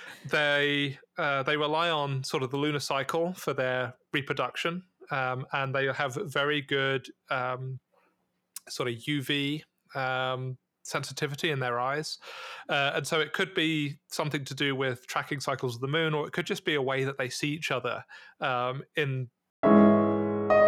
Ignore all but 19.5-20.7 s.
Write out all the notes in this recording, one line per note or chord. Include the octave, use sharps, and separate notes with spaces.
G#2 E3 G#3 C#4 E5
D#5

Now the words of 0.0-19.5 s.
they uh, they rely on sort of the lunar cycle for their reproduction, um, and they have very good um, sort of UV um, sensitivity in their eyes, uh, and so it could be something to do with tracking cycles of the moon, or it could just be a way that they see each other um, in